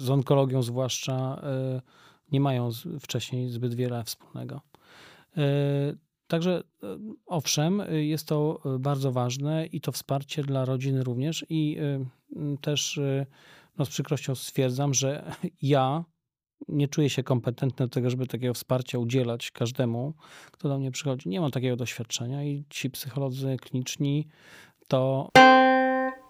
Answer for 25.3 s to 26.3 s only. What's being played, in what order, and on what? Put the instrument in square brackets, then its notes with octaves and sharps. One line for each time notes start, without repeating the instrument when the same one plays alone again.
[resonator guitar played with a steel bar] C4